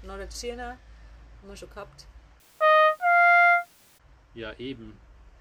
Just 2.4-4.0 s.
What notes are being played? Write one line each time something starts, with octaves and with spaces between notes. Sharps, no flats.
D#5
F5